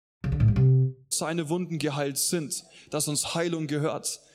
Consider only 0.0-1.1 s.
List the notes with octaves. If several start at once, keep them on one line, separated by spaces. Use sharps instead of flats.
C#3
D3
A2
G3
C3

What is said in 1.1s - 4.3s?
seine Wunden geheilt sind, dass uns Heilung gehört.